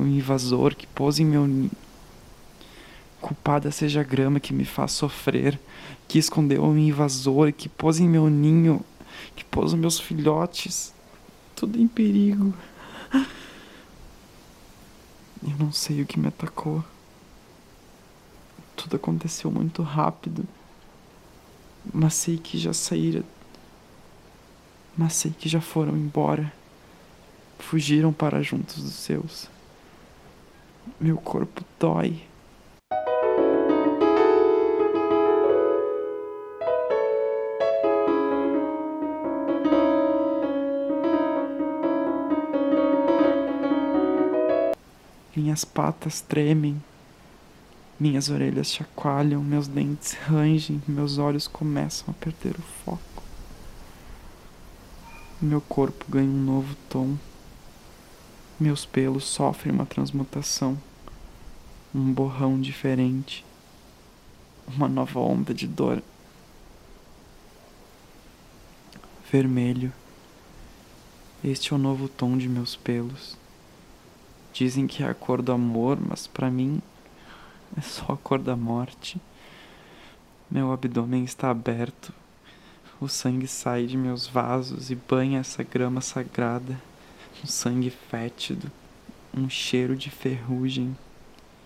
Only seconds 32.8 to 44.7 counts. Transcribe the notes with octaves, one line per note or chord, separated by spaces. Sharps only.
D#5 F#5
B4 D#5
F#4 A4
C#4 E4
C#4 E4
D#4
D#4
E4 G#4
F#4 A4
E4 G#4
E4 G#4
E4 G#4
F#4 A4
C#5
G#4 B4
E5
B4 D#5
A4 C#5
C#5 E5
E4 G#4
C#4 E4
C#4
E4
D#4
D#4
C#4 E4
C#4 E4
D#4
C#4 E4
C#4
D#4
E4
D#4
C#4
D#4
C#4 E4
C#4 E4
D#4
C#4
D#4
C#4
D#4
C#4 E4
D#4
C#4 E4
C#4
C#4
D#4
D#4 F#4
D#4 F#4
B4 D#5
C#5 E5